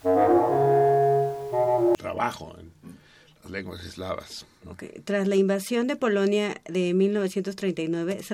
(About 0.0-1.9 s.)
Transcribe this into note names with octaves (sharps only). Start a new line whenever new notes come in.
F#2
G#2
A#2
B2
C#3
B2
B2
A#2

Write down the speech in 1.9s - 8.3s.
trabajo en las lenguas eslavas. ¿no? Ok. Tras la invasión de Polonia de 1939 se